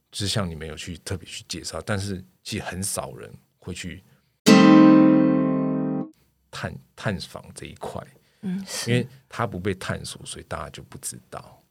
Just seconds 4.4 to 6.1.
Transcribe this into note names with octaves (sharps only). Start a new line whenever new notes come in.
D#3 G3 A3 C4 D#4